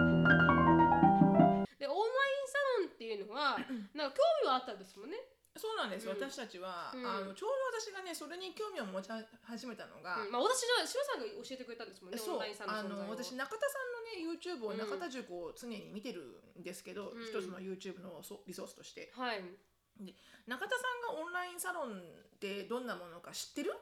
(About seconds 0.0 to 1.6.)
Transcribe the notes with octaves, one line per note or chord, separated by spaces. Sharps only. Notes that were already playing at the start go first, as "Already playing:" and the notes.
Already playing: E2 F6
E1
F6
E2 G6
F6
E2 C#6
C6
E3 A#5
A#5
E3
G#5
G3 G5
G3
E5
G3 F5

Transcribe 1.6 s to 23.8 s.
でオンラインサロンっていうのはなんか興味はあったんですもんね。そうなんです、うん。私たちは、うん。あのちょうど私がねそれに興味を持ち始めたのが、うん。まあ、私のシロさんが教えてくれたんですもんねオそうあの私中田さんのね YouTube をうん中田塾を常に見てるんですけど、うん。一つの YouTube のそリソースとして。はい中田さんがオンラインサロンってどんなものか知ってる？